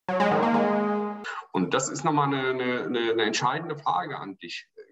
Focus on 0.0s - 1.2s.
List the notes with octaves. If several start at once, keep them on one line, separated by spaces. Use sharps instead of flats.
F#3
G#3
D#3
A#3
G#3